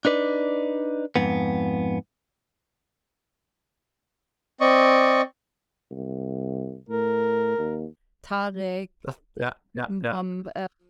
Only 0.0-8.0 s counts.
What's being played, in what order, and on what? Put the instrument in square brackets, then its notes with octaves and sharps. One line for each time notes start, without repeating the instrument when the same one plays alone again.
[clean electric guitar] D4 D#4 B4 D5
F2 G#2 B3
[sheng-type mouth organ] C4 D5 D#5 C#6
[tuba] C2
[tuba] A2 [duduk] A#4
[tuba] D#2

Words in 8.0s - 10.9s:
Tarek, ja, ja, ja. vom äh,